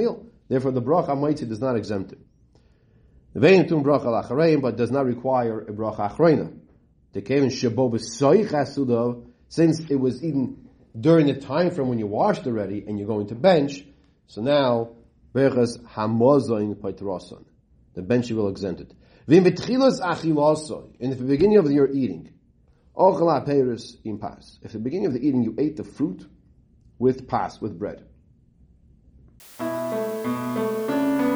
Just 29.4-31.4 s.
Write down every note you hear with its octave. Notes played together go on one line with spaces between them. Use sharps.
B2 E4
A3
B2
A3
C#3 D4
B3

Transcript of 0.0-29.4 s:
meal. Therefore the bracha amoitzi does not exempt it. The vein tun bracha lachareim, but does not require a bracha achreina. The kevin shabo b'soich asudav, since it was eaten during the time frame when you washed already and you're going to bench, so now berachas hamozain paitrason. The bench will exempt it. Vim and if the beginning of your eating, ochel peiris in pas. If the beginning of the eating you ate the fruit with pas, with bread.